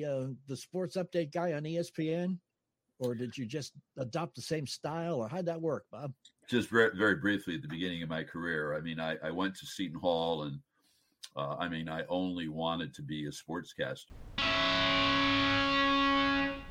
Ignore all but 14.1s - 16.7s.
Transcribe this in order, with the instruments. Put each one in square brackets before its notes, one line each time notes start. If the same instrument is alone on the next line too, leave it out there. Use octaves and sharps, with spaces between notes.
[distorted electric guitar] C#4 E5